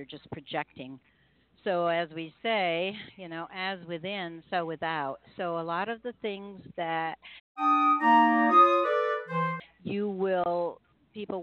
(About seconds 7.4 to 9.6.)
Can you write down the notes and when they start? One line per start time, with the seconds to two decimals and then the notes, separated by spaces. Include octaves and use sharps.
7.58 D4 G5 D#6
8.00 A#3 D#4 D5 A#5
8.49 F4 C#5 D#6
8.83 A4 B4 D5
9.28 E3 C5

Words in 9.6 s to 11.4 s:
you will people